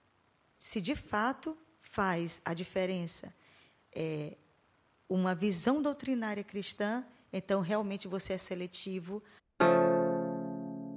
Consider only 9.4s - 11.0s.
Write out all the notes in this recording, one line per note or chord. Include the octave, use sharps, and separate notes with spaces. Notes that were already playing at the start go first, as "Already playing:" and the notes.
C#3 F3 A3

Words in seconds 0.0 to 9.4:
Se de fato faz a diferença é, uma visão doutrinária cristã, então realmente você é seletivo